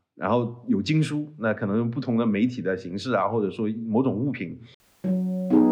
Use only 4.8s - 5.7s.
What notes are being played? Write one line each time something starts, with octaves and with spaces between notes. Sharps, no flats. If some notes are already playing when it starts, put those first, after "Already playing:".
F#3
B3 D#4 G#4